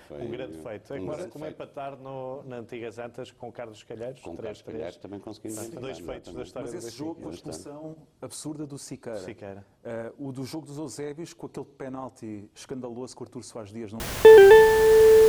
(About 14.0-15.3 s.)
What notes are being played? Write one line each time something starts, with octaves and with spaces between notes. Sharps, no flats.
A4
G4
A4